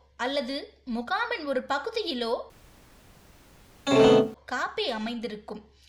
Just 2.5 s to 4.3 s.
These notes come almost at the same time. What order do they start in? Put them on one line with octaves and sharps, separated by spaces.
C#4 C3 A3 D#3 B3